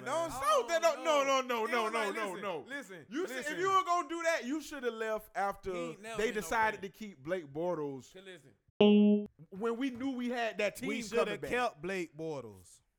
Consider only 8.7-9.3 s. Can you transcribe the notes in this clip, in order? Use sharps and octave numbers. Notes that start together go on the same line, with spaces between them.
G#3